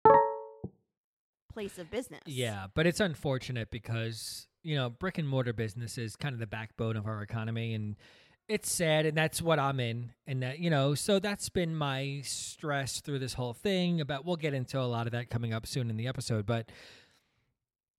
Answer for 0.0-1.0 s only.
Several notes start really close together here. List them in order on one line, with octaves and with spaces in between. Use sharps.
A4 C#5 A#5